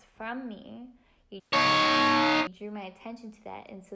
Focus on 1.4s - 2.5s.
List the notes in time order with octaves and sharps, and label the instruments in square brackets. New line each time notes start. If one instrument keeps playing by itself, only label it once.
[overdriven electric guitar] D#4 C#5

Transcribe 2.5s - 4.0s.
drew my attention to that and so